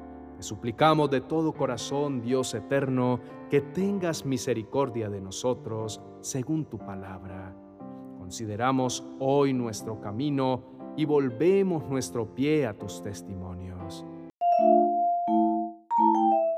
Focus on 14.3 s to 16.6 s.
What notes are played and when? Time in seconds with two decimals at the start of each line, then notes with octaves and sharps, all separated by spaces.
14.41 F5
14.52 E5
14.59 A3 D4 F4 F5
15.28 A3 E4
15.91 A#5
15.97 A3 E4 A5
16.15 G5
16.32 E5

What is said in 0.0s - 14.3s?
Te suplicamos de todo corazón, Dios eterno, que tengas misericordia de nosotros según tu palabra. Consideramos hoy nuestro camino y volvemos nuestro pie a tus testimonios.